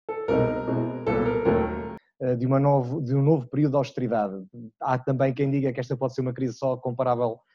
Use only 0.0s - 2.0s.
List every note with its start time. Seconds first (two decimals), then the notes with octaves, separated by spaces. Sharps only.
0.09 A4
0.28 C2 B2 G#3 C4 D#4 A#4
0.67 B2 G#3 C4 E4
1.07 C2 A#2 F#3 B3 A4
1.26 A#4
1.45 D#2 D#3 F#3 A3 A#4